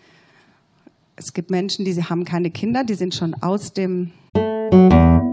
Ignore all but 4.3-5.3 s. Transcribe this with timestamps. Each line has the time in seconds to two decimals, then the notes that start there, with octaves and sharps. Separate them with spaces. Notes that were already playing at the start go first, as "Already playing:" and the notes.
4.35 A3
4.72 F#3
4.91 E2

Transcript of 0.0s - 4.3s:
Es gibt Menschen, die haben keine Kinder, die sind schon aus dem